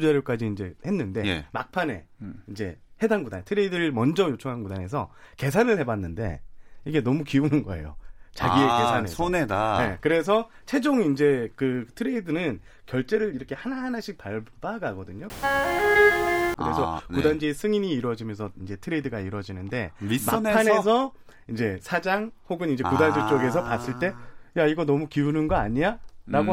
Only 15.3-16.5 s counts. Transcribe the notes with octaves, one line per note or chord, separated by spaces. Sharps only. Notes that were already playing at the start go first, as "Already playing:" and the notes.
C#4
F4
G#4
G#4
F4
F4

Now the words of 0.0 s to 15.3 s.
자료까지 이제 했는데 예. 막판에 음. 이제 해당 구단 트레이드를 먼저 요청한 구단에서 계산을 해봤는데 이게 너무 기우는 거예요. 자기의 아, 계산에서. 손해다. 네, 그래서 최종 이제 그 트레이드는 결제를 이렇게 하나 하나씩 밟아가거든요.